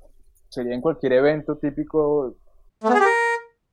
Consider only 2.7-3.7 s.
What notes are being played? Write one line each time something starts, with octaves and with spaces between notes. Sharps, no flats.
A3
B3
G#4
G4
A#4